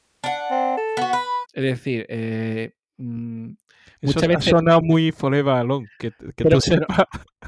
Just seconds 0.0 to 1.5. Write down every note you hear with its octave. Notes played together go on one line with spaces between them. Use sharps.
D4 F#5
C4
A4
B3 F#4
B4 B5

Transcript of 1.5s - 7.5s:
Es decir, eh, mm, Eso muchas ha veces sonado muy Forever Alone, que, que Pero- tú pero- sepas.